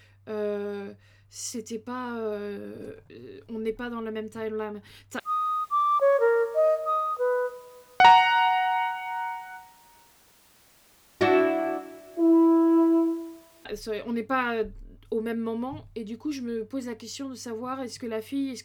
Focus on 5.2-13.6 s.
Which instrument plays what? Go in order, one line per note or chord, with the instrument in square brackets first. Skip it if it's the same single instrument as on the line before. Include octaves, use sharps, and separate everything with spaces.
[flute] D#6
D6
C#5
A#4
D#5
D#6
B4
[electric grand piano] F#5 A#5
[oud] D4 E4 F#4
[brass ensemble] E4